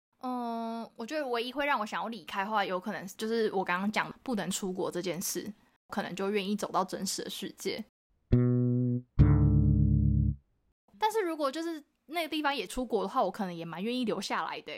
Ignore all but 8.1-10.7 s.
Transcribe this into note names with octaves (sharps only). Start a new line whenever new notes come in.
B2
C#2 G#2 D3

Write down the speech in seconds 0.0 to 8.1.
嗯，我觉得唯一会让我想要离开的话，有可能就是我刚刚讲不能出国这件事，可能就愿意走到真实的世界。